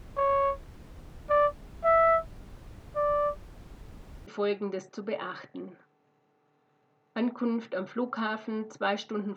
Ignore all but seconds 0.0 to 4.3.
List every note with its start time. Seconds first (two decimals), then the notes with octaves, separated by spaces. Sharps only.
0.17 C#5
1.29 D5
1.84 E5
2.96 D5